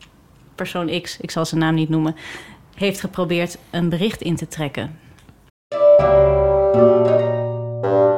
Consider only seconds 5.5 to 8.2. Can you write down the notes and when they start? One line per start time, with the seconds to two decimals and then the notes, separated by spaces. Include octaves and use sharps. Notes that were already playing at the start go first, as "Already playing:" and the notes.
5.72 E4 D5
5.99 C#2 F#3 G3 A#3 E4 D6
6.74 A#2 A3 F#4 D5
7.05 F#3 D#4
7.19 A#5
7.84 G2 D4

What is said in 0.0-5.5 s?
persoon X, ik zal zijn naam niet noemen, heeft geprobeerd een bericht in te trekken.